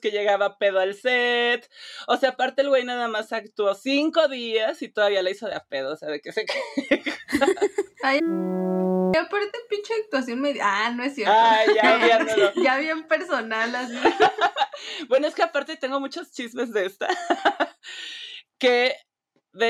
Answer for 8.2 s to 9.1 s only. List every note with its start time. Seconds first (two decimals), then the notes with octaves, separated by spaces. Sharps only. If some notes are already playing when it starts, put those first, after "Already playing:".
Already playing: E4
8.29 F#3